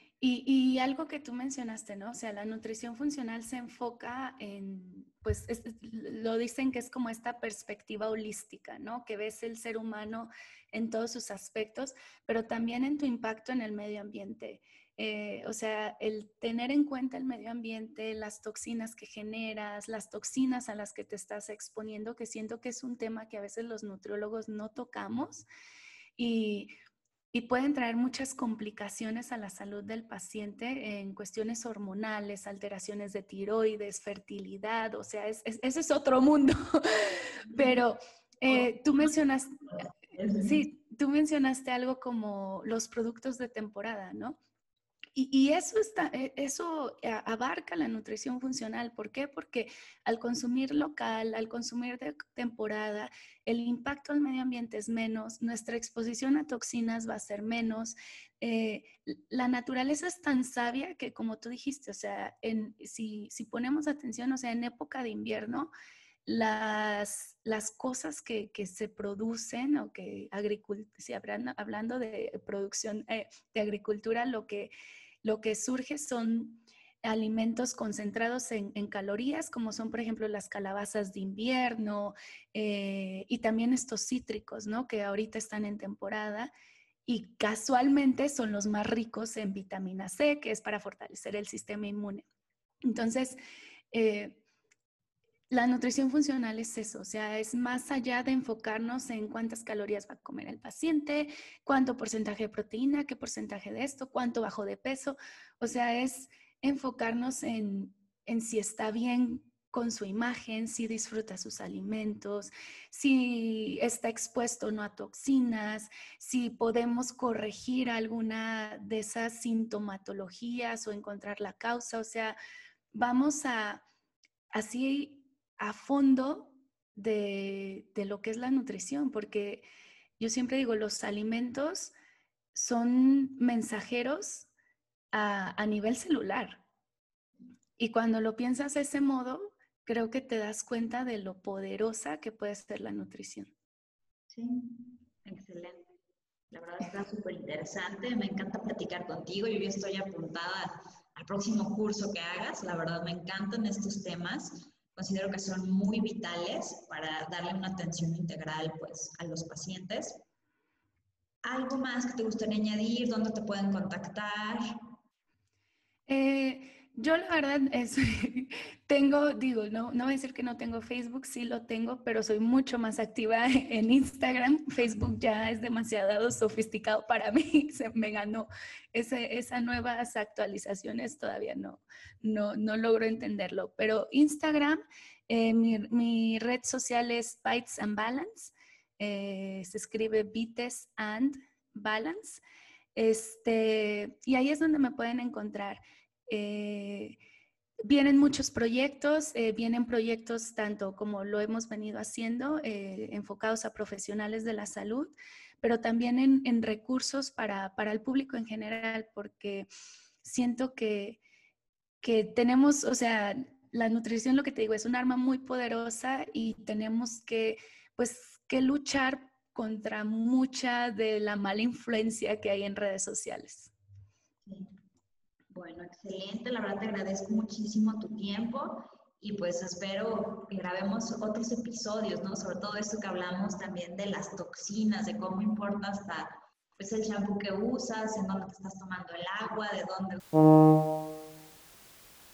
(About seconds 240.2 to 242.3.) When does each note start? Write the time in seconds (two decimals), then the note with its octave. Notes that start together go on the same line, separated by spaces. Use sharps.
240.34 D#3